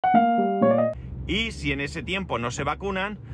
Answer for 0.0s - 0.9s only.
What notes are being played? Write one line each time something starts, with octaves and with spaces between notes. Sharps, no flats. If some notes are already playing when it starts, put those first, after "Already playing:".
F#5
A#3 F5
G3
A#2 C#5
D5
D#5